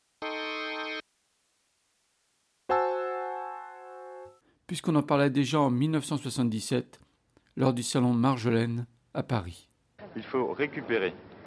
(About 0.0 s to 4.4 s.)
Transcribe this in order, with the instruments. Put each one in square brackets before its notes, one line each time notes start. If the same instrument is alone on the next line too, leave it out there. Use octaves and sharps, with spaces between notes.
[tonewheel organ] D#4 A4 G5 C6 C#6 D#6
[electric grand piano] F#4 C5 F#5 G#5 A5 E6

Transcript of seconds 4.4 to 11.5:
puisqu'on en parlait déjà en 1977 lors du salon Marjolaine à Paris. Il faut récupérer,